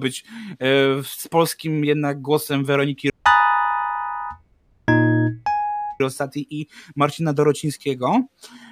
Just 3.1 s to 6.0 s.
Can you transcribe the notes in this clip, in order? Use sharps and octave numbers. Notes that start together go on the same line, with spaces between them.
G#5 A#5 B5 D#6 F#6 A6
A#2 D#4 G#6
G#5